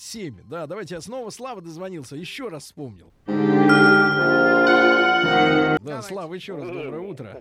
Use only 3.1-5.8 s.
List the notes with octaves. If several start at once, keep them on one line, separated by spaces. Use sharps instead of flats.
G#2 D3 G4
F6
A#1 F4
F#5
F1 D#3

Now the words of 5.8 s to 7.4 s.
Да, Давайте. Слава, еще раз Не, доброе не, утро.